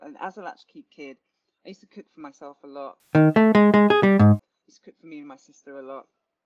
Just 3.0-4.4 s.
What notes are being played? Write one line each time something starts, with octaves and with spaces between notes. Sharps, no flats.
D#3
A3
G#3
G#3
G#4
G3
G#2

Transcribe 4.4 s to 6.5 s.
I used to cook for me and my sister a lot,